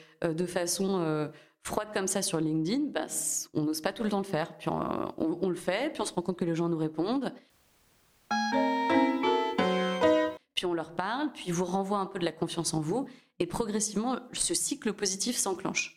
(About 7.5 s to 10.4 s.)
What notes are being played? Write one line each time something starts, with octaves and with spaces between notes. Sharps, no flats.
A3 G#5
C4 A#4 C#5 D#5
C4 C#4 E4 C5
F#4 A4 A#4
F#3 A4 C5
D#4 B4